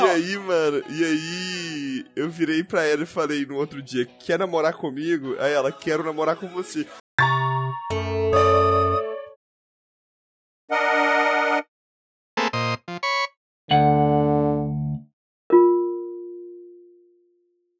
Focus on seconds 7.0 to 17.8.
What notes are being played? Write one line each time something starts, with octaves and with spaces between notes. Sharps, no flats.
C3 A#5 C#6 A6
F#2 A3
F#2 C#5 D5 D#6
D4 A#4 D#5 F#5
A3 A#3 C4 G#4 A4 B4
A#2 C5 D#5
F3
C#5 B5 C#6
D2 D3 F#5
F4 A#4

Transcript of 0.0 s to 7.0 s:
E aí, mano, e aí eu virei pra ela e falei no outro dia, quer namorar comigo? Aí ela, quero namorar com você.